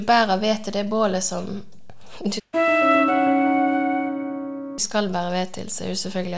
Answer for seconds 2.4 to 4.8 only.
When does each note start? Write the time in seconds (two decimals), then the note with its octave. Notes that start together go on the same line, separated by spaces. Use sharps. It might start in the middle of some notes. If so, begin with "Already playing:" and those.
2.54 E4 E5
2.67 D#4
2.81 C#4
2.94 C#4
3.08 C#4 F#5
3.26 C#4
3.44 D#4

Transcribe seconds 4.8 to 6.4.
skal bære ved til, så er det selvfølgelig